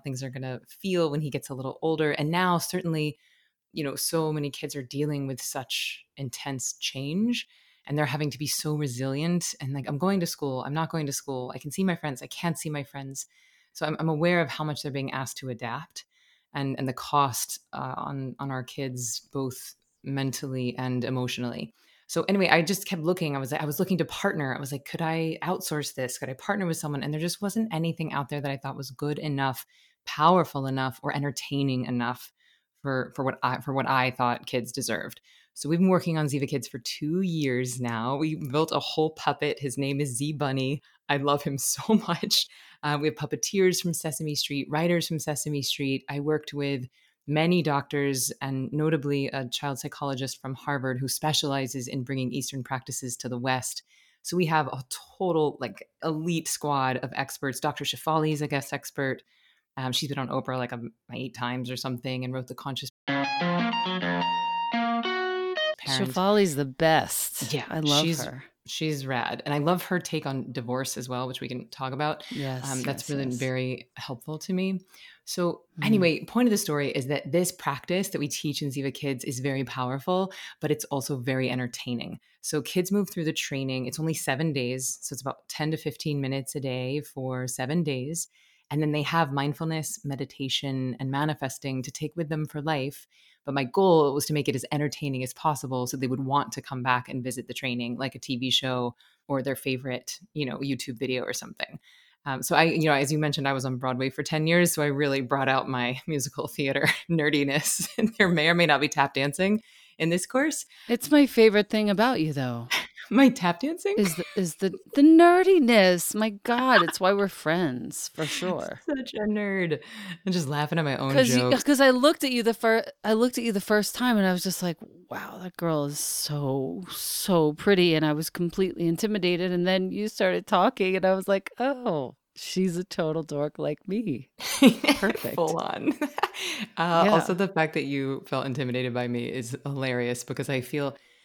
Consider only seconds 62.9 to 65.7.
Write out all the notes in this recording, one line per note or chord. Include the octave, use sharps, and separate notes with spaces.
C#3
G#5
F3
A#3
A#5
F#3
F2
A#5
A#3
F#4
D#5